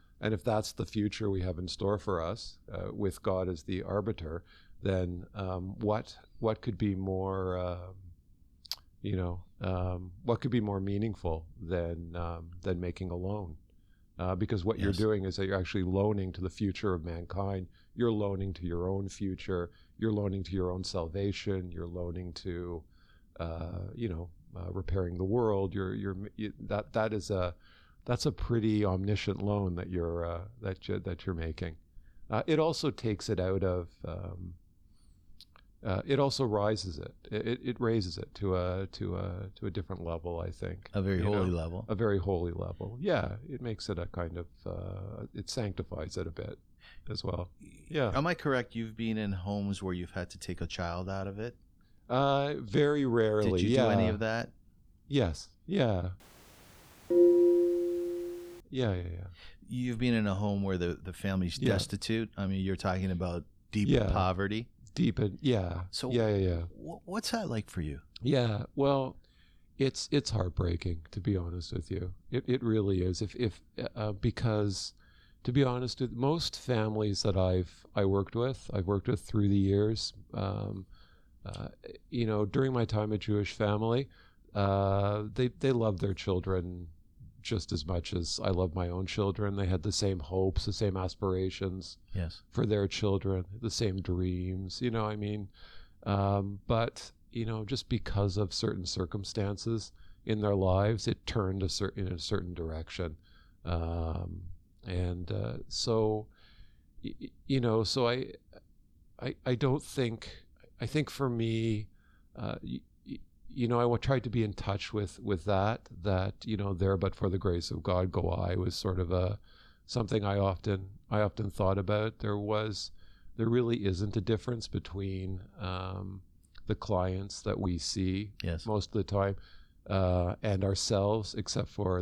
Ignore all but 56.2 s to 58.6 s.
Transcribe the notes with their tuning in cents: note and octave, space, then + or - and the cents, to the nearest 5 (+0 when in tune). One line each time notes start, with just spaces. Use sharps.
F4 +0 C5 +0